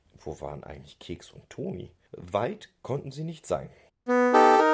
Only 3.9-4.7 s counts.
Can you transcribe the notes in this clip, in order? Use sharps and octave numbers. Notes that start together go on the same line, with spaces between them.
B3
D#4 G4 A4
D#4 A#4